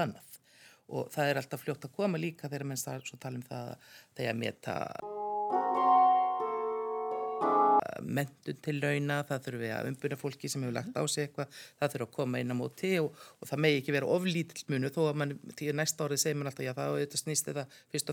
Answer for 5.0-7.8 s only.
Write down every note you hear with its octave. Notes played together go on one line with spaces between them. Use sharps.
G#3
C4 F#4 A#4
C#5 A#5 C6
A#3 A4
C#5
G#3 C4 D4 E4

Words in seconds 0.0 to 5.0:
annað og það er alltaf fljótt að koma líka þegar menn tala um það að það er að meta